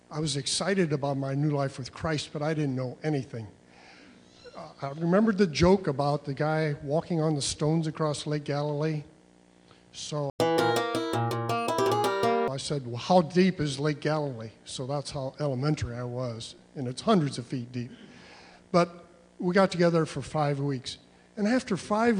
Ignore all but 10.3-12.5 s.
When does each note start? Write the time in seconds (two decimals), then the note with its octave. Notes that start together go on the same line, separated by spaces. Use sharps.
10.40 E3
10.58 A#2 A#4
10.76 A#3
10.95 E4
11.13 A#2
11.31 A#2
11.49 A#3
11.68 E4
11.78 G4
11.86 A#2
11.91 G#4
12.04 G3 A#4
12.23 A#3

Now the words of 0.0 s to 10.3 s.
I was excited about my new life with Christ, but I didn't know anything. Uh, I remembered the joke about the guy walking on the stones across Lake Galilee. So